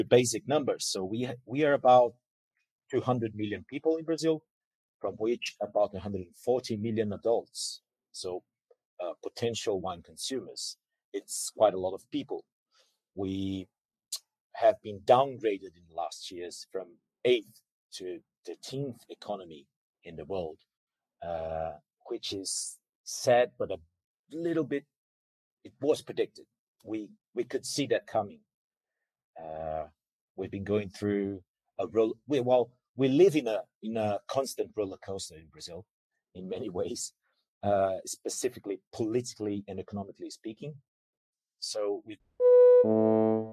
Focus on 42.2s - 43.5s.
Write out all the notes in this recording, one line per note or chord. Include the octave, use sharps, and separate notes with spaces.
B4
A2